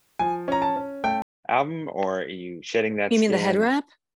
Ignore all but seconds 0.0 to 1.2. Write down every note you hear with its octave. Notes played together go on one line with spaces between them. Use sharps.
F3 G#5
C#4 A#5
A5
C#4
A3 G5